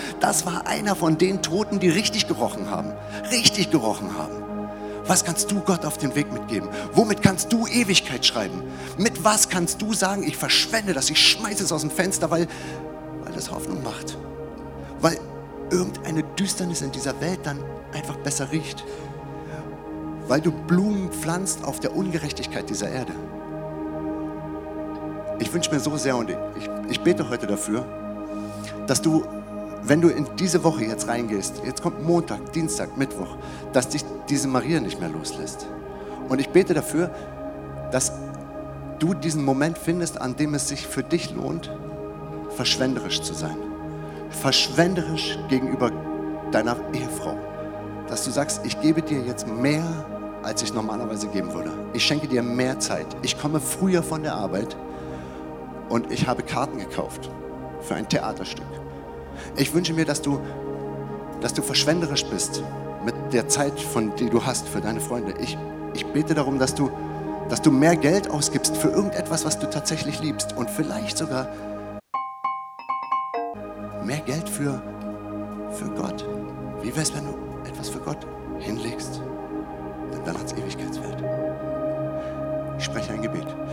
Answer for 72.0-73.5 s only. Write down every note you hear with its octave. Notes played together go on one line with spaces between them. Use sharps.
G5 C6
G5 C6
A#5
G5 C6
A#5
G5 C6
D4 A#4 F5 A#5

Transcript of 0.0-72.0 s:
Das war einer von den Toten, die richtig gerochen haben. Richtig gerochen haben. Was kannst du Gott auf den Weg mitgeben? Womit kannst du Ewigkeit schreiben? Mit was kannst du sagen, ich verschwende das, ich schmeiße es aus dem Fenster, weil, weil das Hoffnung macht? Weil irgendeine Düsternis in dieser Welt dann einfach besser riecht? Weil du Blumen pflanzt auf der Ungerechtigkeit dieser Erde? Ich wünsche mir so sehr und ich, ich bete heute dafür, dass du wenn du in diese Woche jetzt reingehst, jetzt kommt Montag, Dienstag, Mittwoch, dass dich diese Maria nicht mehr loslässt. Und ich bete dafür, dass du diesen Moment findest, an dem es sich für dich lohnt, verschwenderisch zu sein. Verschwenderisch gegenüber deiner Ehefrau. Dass du sagst, ich gebe dir jetzt mehr, als ich normalerweise geben würde. Ich schenke dir mehr Zeit. Ich komme früher von der Arbeit und ich habe Karten gekauft für ein Theaterstück. Ich wünsche mir, dass du, dass du verschwenderisch bist mit der Zeit, von, die du hast für deine Freunde. Ich, ich bete darum, dass du, dass du mehr Geld ausgibst für irgendetwas, was du tatsächlich liebst und vielleicht sogar